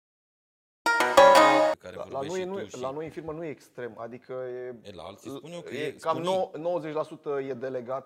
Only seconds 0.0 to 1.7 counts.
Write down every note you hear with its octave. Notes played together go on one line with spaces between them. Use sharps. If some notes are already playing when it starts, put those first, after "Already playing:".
A#4
B2
G3 C#4 C#5
C#3 G#3 D#4